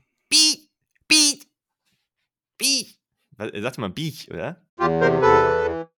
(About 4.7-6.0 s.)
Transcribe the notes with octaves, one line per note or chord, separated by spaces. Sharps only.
E2 F4 G4
C3 A#4 C5
E2 A4 B4
E3
E3